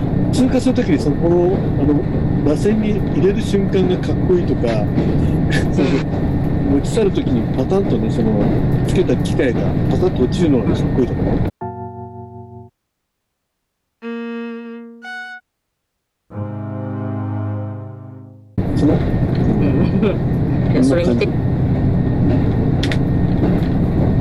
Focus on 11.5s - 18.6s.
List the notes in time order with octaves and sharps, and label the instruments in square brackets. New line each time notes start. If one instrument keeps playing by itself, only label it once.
[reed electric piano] F#2 A#2 A#3 F#4 F5 A5
[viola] A#3
F#5
[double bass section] G#2 C3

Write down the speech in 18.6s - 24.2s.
そのうん。でそれ見て、うん。